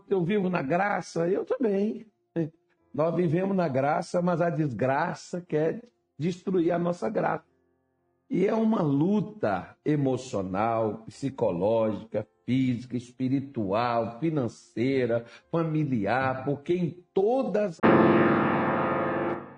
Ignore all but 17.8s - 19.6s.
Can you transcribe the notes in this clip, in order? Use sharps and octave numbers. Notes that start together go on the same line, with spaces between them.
G1 D#2 A2 C#3 F3